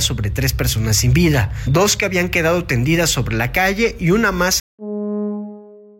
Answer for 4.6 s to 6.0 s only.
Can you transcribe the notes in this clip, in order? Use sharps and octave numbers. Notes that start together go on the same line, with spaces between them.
G#3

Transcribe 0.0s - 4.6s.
sobre tres personas sin vida, dos que habían quedado tendidas sobre la calle y una más